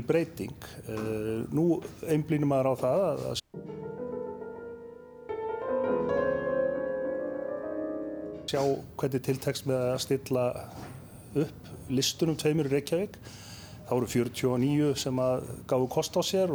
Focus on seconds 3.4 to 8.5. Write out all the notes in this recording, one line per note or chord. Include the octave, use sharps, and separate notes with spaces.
D#2 D#3 G3 A#4
A4
A#4
B3 B4
A4
A4
A#4
A#4
A4
A#4
C5
B3 B4
A#4
C#2 C#3 E3 G#3 B3 B4
C#5
C4 C5
C4 C5
C#4 C#5
C#4 C#5
D4 D5
C#4 C#5
D4 D5
D#4 D#5
E2 C#3 E3 A3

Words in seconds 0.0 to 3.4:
breyting. Eh, nú einblýnum maður á það að